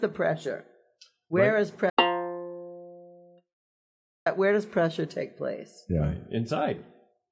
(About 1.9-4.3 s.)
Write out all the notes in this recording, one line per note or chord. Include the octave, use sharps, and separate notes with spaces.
F3 A#5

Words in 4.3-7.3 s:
where does pressure take place? Yeah. Right. Inside.